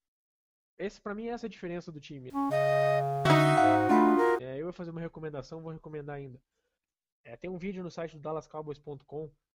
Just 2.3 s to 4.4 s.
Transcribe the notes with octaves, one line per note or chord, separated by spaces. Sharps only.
C#4
C#3 D#5
D3 D#4 F#4 E5
G#2 F5 F#5
A3 D4 F4 F#5 B5
A#4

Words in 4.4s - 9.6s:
É, eu ia fazer uma recomendação, vou recomendar ainda. É, tem um vídeo no site do DallasCowboys.com.